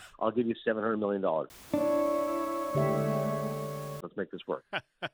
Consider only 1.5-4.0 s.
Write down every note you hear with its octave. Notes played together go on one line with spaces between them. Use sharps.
D4 E4 C#5
D3 G#3 A3 G4 E5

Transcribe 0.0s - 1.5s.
I'll give you seven hundred million dollars.